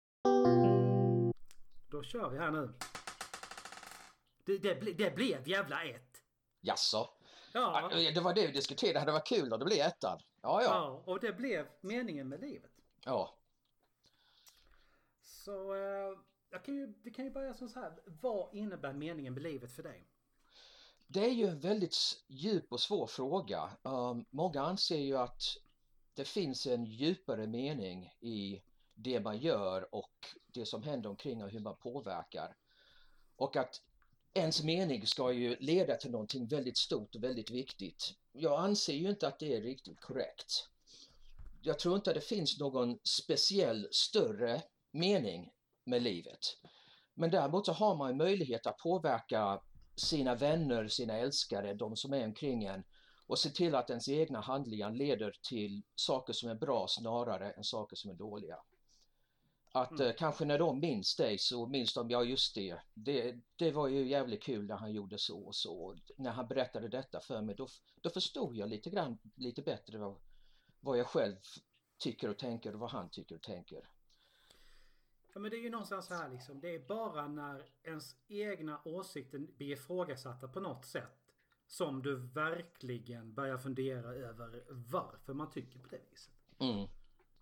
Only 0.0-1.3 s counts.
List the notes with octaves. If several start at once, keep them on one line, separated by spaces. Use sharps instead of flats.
B3 G4
B2 F4
G3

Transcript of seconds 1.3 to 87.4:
Då kör vi här nu. Det, det, ble, det blev jävla ett. jaså? Ja, Ja, Det var det vi diskuterade. Det varit kul om det blev ettan. Ja, ja. ja, och det blev meningen med livet. ja. Så eh, jag kan ju, vi kan ju börja som så här. Vad innebär meningen med livet för dig? Det är ju en väldigt djup och svår fråga. Um, många anser ju att det finns en djupare mening i det man gör och det som händer omkring och hur man påverkar. Och att ens mening ska ju leda till någonting väldigt stort och väldigt viktigt. Jag anser ju inte att det är riktigt korrekt. Jag tror inte att det finns någon speciell större mening med livet. Men däremot så har man möjlighet att påverka sina vänner, sina älskare, de som är omkring en och se till att ens egna handlingar leder till saker som är bra snarare än saker som är dåliga. Att eh, kanske när de minns dig så minns de, ja just det, det, det var ju jävligt kul när han gjorde så och så. Och När han berättade detta för mig då, då förstod jag lite grann, lite bättre vad, vad jag själv tycker och tänker och vad han tycker och tänker. Ja men det är ju någonstans här liksom. Det är bara när ens egna åsikter blir ifrågasatta på något sätt. Som du verkligen börjar fundera över varför man tycker på det viset. Mm.